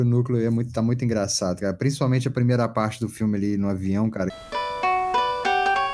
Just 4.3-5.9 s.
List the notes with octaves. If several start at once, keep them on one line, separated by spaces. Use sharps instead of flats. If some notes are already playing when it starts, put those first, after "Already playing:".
Already playing: E5
B4 D5
F#4
B4 D5
G4 F#5
G5
C#5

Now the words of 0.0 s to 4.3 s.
núcleo é muito, tá muito engraçado, cara. Principalmente a primeira parte do filme ali no avião, cara,